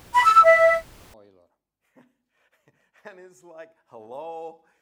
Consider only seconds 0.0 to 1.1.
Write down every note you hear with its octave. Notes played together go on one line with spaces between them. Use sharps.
B5
E6
E6
E5